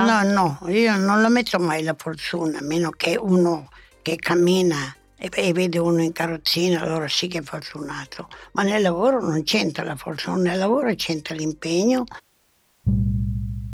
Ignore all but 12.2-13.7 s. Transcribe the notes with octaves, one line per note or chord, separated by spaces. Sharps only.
B1 A2 G3